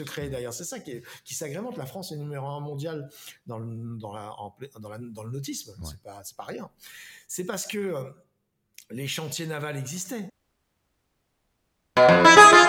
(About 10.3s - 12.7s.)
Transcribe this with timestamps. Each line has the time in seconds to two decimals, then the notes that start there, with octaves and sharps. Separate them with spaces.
11.97 B2
12.09 F2
12.25 E4
12.37 G#4
12.53 F4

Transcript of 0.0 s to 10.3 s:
créer d'ailleurs. C'est ça qui, qui s'agrémente. La France est numéro un mondial dans le, dans la, dans, la, dans le nautisme. C'est pas, c'est pas rien. C'est parce que euh, les chantiers navals existaient.